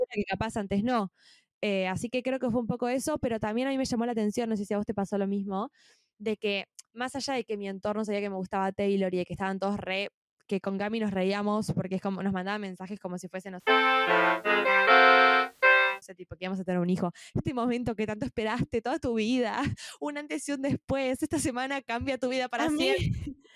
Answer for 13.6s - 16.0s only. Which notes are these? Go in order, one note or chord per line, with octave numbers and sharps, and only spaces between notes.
C4 A4
A2 F3
F2 G#3
G3 C5
C4 F#4 A4 A#4 C5 F5
G3 C5